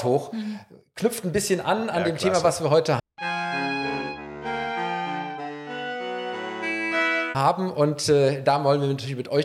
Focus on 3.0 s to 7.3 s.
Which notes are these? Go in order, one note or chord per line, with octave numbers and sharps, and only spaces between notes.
F3 G#5
C#3
D2
D2
A#3 G5
F3
D3
D3
B3 F#5
F#3
A2
E4
B3 E5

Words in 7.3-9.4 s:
haben. Und äh, da wollen wir natürlich mit euch